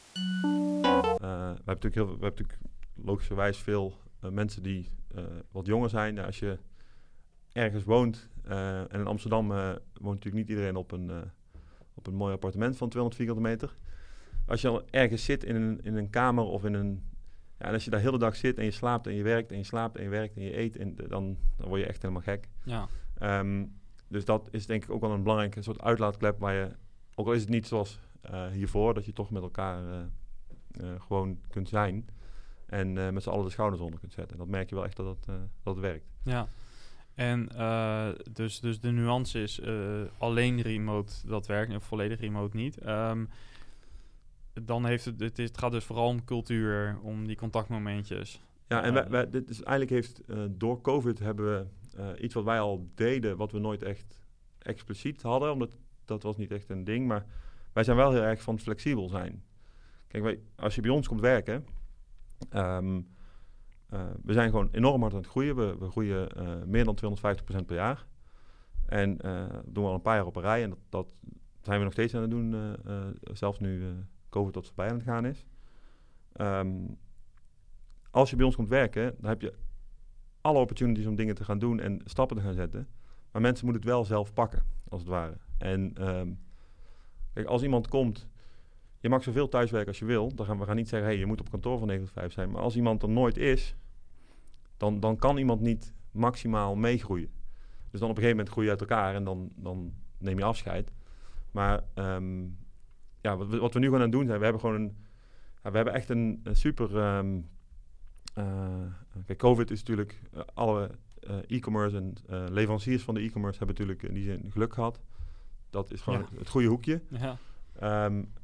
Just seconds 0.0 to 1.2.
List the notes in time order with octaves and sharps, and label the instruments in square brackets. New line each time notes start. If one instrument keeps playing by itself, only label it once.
[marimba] F#3 [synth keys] F#6
[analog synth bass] D4
[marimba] D#2 F#5 C6 [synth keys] C4 C#4 B4
[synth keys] A4 [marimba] A#4 F5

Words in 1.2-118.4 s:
we, hebben natuurlijk heel, we hebben natuurlijk logischerwijs veel uh, mensen die wat jonger zijn. Nou, als je ergens woont en in Amsterdam woont natuurlijk niet iedereen op een, op een mooi appartement van 200 vierkante meter. Als je al ergens zit in een, in een kamer of in een ja, en als je daar de hele dag zit en je slaapt en je werkt en je slaapt en je werkt en je eet, en dan, dan word je echt helemaal gek. Ja. Um, dus dat is denk ik ook wel een belangrijke soort uitlaatklep waar je, ook al is het niet zoals uh, hiervoor, dat je toch met elkaar uh, uh, gewoon kunt zijn en met z'n allen de schouders onder kunt zetten. En dat merk je wel echt dat dat het werkt. Ja. En dus, dus de nuance is alleen remote dat werkt en volledig remote niet. Um, dan heeft het, het, is, het gaat dus vooral om cultuur, om die contactmomentjes. Ja, en wij, wij, dit is, eigenlijk heeft door COVID hebben we iets wat wij al deden, wat we nooit echt expliciet hadden, omdat dat was niet echt een ding, maar wij zijn wel heel erg van flexibel zijn. Kijk, wij, als je bij ons komt werken, um, uh, we zijn gewoon enorm hard aan het groeien. We, we groeien meer dan 250% per jaar. En dat doen we al een paar jaar op een rij en dat, dat zijn we nog steeds aan het doen, zelfs nu COVID tot voorbij aan het gaan is. Um, als je bij ons komt werken, dan heb je alle opportunities om dingen te gaan doen en stappen te gaan zetten. Maar mensen moeten het wel zelf pakken, als het ware. En um, kijk, als iemand komt, je mag zoveel thuiswerken als je wil. Dan gaan we gaan niet zeggen, hey, je moet op kantoor van 9 tot 5 zijn. Maar als iemand er nooit is, dan, dan kan iemand niet maximaal meegroeien. Dus dan op een gegeven moment groei je uit elkaar en dan, dan neem je afscheid. Maar um, ja, wat, wat, we nu gewoon aan doen zijn, we hebben gewoon een, we hebben echt een, super. Uh, kijk, COVID is natuurlijk uh, alle uh, e-commerce en leveranciers van de e-commerce hebben natuurlijk in die zin geluk gehad. Dat is gewoon Ja. het, goede hoekje. Ja. Ehm,